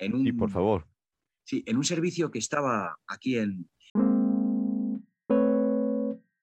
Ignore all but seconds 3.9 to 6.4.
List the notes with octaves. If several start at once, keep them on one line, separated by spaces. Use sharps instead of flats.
G#3 A#3 C4
A3 C4 B4 C#5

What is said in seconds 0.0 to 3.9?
un... Sí, por favor. Sí, en un servicio que estaba aquí en,